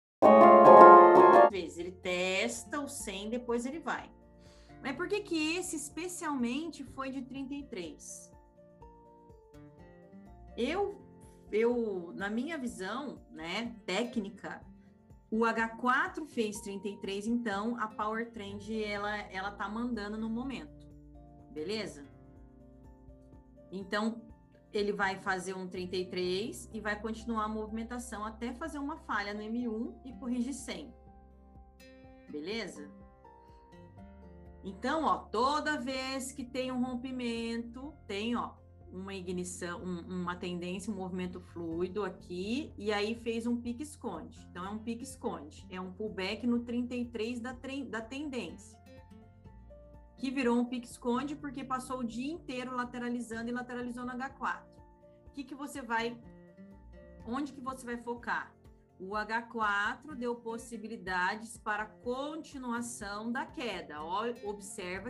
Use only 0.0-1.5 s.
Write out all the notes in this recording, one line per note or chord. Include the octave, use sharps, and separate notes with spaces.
A2 G#3 C#5 D#5
F4 F5
F3 F#3 G#3 G#5
F4 A4 D#5
F#4 A#4 D#5 G#5
D5 F5 A5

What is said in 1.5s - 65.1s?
vezes. Ele testa o 100, depois ele vai. Mas por que que esse especialmente foi de 33? Eu eu, na minha visão, né, técnica, o H4 fez 33, então a Power Trend ela ela tá mandando no momento. Beleza? Então ele vai fazer um 33 e vai continuar a movimentação até fazer uma falha no M1 e corrigir 100. Beleza? Então, ó, toda vez que tem um rompimento, tem, ó, uma ignição, um, uma tendência, um movimento fluido aqui, e aí fez um pique-esconde. Então, é um pique-esconde, é um pullback no 33 da, da tendência, que virou um pique-esconde porque passou o dia inteiro lateralizando e lateralizou no H4. O que, que você vai, onde que você vai focar? O H4 deu possibilidades para continuação da queda. Observa